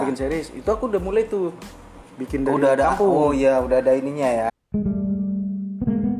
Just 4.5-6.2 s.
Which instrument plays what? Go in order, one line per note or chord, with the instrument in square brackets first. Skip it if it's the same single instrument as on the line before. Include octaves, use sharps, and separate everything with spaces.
[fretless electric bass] G#3
G3 A3
B3
G#3 A#3
B3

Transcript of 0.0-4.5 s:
bikin series. Itu aku udah mulai tuh bikin dari udah ada kampung. oh iya udah ada ininya ya.